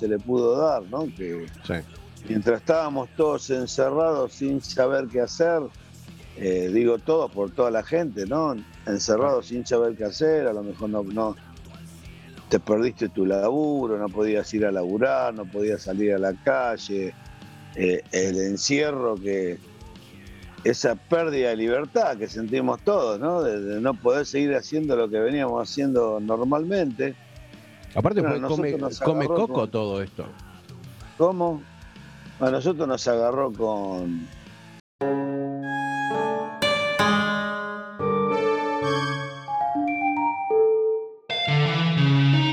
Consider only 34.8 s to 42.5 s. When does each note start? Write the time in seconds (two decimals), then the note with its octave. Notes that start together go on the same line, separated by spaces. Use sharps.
35.01 C#3
35.65 G#5
36.10 A3 D4
36.62 D5
36.99 G#3
37.99 D3 G3 A#4 D6
38.30 D4 A4 C#5 D#5
38.81 C#3 C#6 D6 G6 G#6
39.48 G#5
39.61 F5
39.75 D4
39.88 D7
40.01 G5
40.17 A#5
40.50 A4
41.31 F5
41.48 D3
41.66 E3
41.97 C#3
42.33 D#4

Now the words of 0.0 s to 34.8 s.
se le pudo dar, ¿no? Que mientras estábamos todos encerrados sin saber qué hacer, eh, digo todo por toda la gente, ¿no? Encerrados sin saber qué hacer, a lo mejor no, no te perdiste tu laburo, no podías ir a laburar, no podías salir a la calle, eh, el encierro que esa pérdida de libertad que sentimos todos, ¿no? De, no poder seguir haciendo lo que veníamos haciendo normalmente. Aparte come, coco todo esto. ¿Cómo? A nosotros nos agarró con